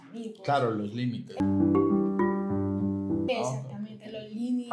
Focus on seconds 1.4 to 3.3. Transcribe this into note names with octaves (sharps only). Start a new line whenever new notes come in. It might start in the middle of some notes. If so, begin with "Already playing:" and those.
Already playing: G2 D4
E3
G4
G3
G3 F4
G2
G2
E3